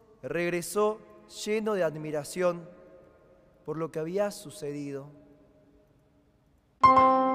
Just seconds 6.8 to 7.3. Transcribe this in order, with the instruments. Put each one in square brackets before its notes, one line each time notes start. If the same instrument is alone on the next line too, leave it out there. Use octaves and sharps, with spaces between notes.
[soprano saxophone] C4 [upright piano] C6
[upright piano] C6